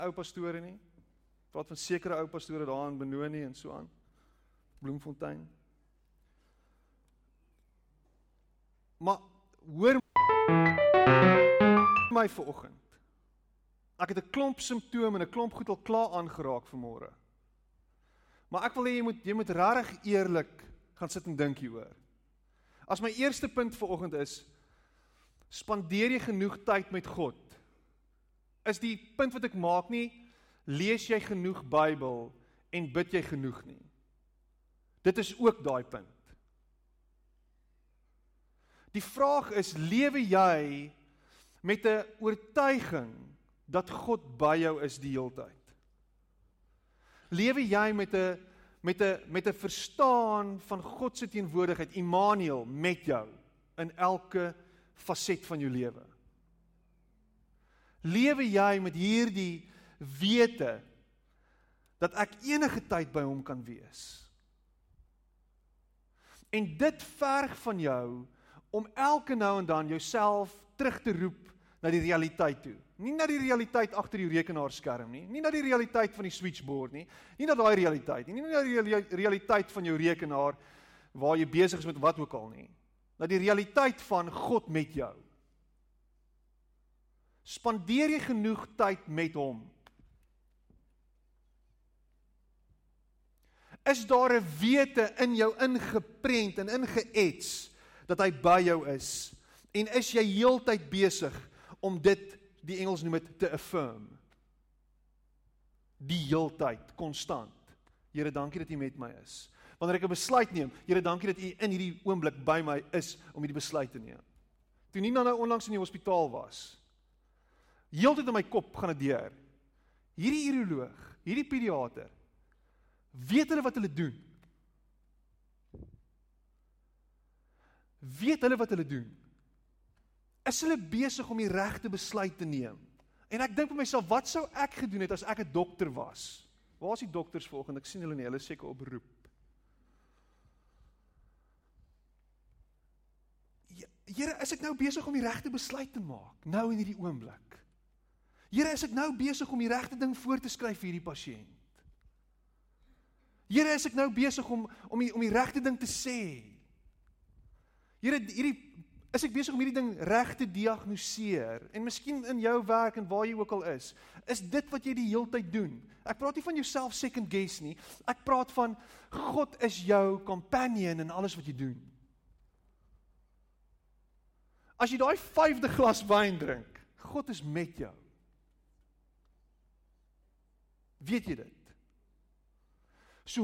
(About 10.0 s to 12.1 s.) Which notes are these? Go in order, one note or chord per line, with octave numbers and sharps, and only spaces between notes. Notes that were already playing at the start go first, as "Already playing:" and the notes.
B5
A4
E3
B6
D5
F#4
C3
F#3
C5
G#3
D6
E7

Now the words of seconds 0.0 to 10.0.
ou pastore nie. Praat van sekere ou pastore daar in Benoni en so aan. Bloemfontein. Maar hoor